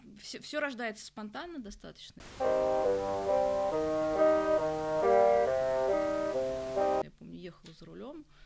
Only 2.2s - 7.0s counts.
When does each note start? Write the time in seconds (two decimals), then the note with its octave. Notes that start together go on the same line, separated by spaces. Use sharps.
2.39 D#3 G3 C4
2.84 G2
3.27 G3 C4
3.71 D#3
4.14 G3 D#4
4.58 D#3
5.02 G3 A#3
5.46 C3
5.88 G3 D#4
6.33 C3
6.76 G3 C4 D#4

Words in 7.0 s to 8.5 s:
Я помню, ехала за рулем,